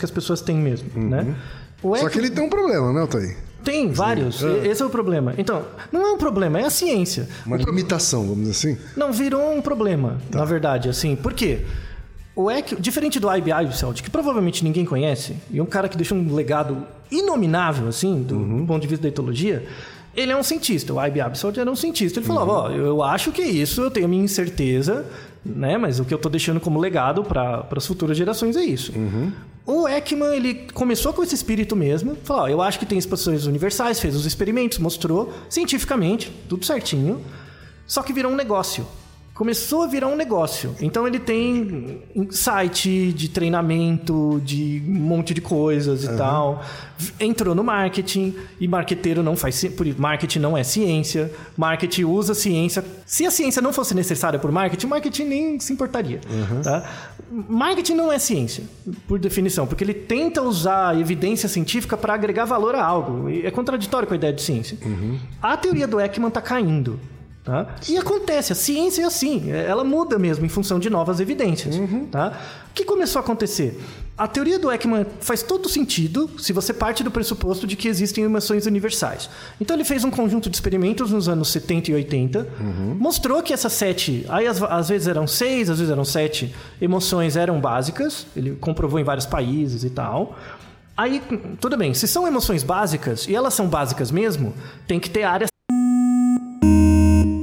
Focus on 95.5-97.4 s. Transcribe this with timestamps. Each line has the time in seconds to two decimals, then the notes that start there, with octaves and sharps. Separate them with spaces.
95.70 B3
96.62 E2 G#3 D#4